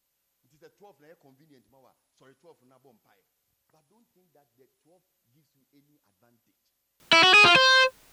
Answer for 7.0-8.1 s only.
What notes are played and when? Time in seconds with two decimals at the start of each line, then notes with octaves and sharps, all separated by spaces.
7.13 E4
7.23 F#4
7.34 G#4
7.45 F4
7.56 C5